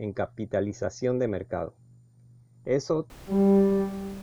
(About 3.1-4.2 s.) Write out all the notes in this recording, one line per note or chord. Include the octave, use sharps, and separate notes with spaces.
G3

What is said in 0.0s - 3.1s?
en capitalización de mercado. Eso